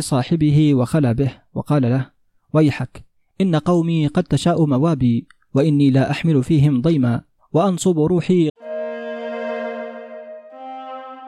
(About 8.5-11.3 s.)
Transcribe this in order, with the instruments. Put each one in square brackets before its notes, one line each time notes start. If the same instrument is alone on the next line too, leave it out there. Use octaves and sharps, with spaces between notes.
[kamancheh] A#3 C5 [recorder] D#5
[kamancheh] C4